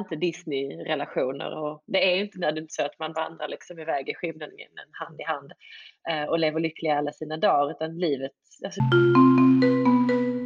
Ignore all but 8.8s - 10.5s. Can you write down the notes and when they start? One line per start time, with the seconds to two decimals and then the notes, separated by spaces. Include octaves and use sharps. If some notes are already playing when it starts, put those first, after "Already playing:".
Already playing: C3 A3
8.92 F4
9.15 C4
9.38 C4
9.62 B4
9.85 B3
10.09 B4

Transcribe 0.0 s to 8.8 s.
inte Disney-relationer och det är inte nödvändigtvis så att man vandrar liksom iväg i skymningen hand i hand eh, och lever lyckliga alla sina dagar utan livet, alltså